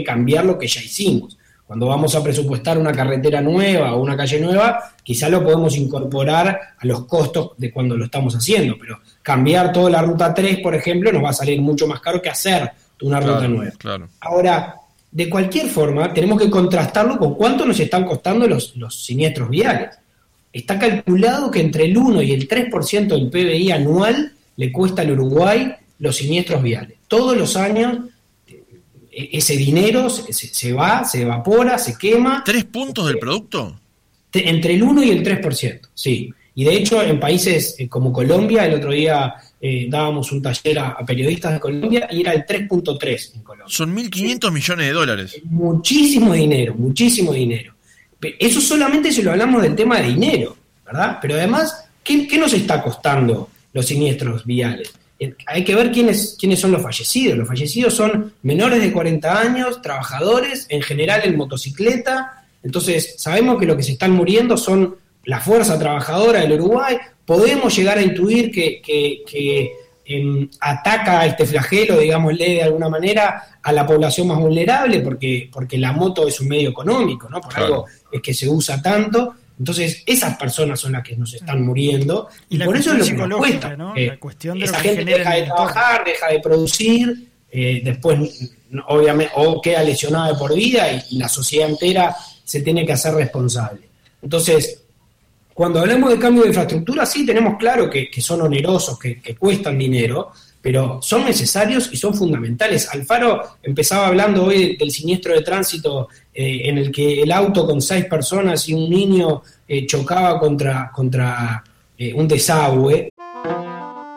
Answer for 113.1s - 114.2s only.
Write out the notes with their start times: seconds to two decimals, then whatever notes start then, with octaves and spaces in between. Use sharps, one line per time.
113.18 F4
113.34 B3
113.44 E3
113.48 F3 B3
113.65 B3
113.80 D4
113.95 D4